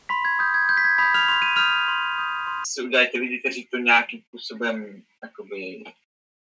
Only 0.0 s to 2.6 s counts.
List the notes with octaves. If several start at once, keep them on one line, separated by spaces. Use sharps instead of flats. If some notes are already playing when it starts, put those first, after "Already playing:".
B5 C6 B6
G#6
D#6 G6
G#6
C6 G6
B6
G#6
B5 D#6 G6 B6
F6 F7
C6 F7
D#7
D#6 F6 G6 F7
C6
D#6 G6
C6